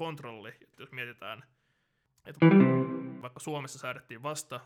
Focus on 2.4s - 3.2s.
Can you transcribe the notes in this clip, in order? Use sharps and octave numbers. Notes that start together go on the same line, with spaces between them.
E3
G3
C3